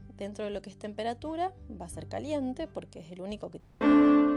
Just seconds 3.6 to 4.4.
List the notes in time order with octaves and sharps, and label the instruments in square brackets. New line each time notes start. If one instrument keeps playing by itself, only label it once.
[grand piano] A3 C4 [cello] D4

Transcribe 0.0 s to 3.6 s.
dentro de lo que es temperatura, va a ser caliente porque es el único que